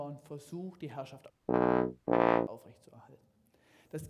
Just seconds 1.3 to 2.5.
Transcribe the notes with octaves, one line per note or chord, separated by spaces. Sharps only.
B1
A#1